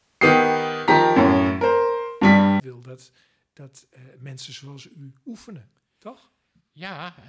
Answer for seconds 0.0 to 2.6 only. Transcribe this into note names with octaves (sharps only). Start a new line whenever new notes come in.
D#3 B3 G4 D#6 C7
D#3 F3 G4 A#5 B6
F#2 A2
A#4 C5
G2 G3 B6